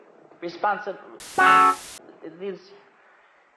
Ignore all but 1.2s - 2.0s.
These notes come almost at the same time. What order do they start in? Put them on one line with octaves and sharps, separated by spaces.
F#4 C#4 G#4 A4